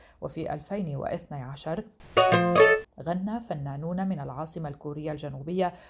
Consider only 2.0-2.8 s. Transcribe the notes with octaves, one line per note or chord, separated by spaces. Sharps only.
F#4 C#5 D#5
F3 C5
A4 C#5 D#5